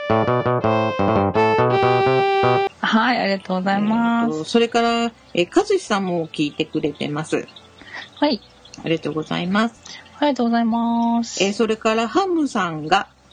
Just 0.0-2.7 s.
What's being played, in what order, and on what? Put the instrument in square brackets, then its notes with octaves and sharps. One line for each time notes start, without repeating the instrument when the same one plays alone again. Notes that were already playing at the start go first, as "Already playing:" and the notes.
Already playing: [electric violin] D5
[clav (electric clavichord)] A2
B2
B2
[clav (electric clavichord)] A2 [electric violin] C5
[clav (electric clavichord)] G2
A2
G2
[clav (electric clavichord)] A2 [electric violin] A4
[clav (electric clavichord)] B2
[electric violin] G4
[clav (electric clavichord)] B2
C3
B2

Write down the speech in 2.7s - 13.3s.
はい、ありがとうございます。それから、えー、かずしさんも聞いてくれてます。はい。ありがとうございます。ありがとうございます。えーそれから、ハムさんが、